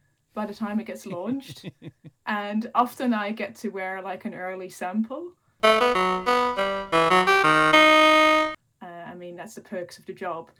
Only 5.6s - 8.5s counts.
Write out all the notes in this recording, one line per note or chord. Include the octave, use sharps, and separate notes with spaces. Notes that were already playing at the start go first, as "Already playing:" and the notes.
A3
B3
F#3
B3
G3
E3
F#3
G4
D#3
D#4